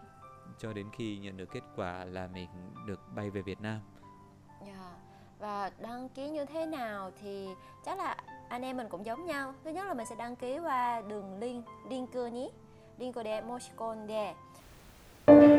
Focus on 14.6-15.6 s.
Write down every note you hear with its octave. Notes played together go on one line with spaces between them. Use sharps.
D4 D5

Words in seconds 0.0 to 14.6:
cho đến khi nhận được kết quả là mình được bay về Việt Nam. Dạ. Và đăng ký như thế nào thì chắc là anh em mình cũng giống nhau. Thứ nhất là mình sẽ đăng ký qua đường link link nhé. Link de Moshikonde.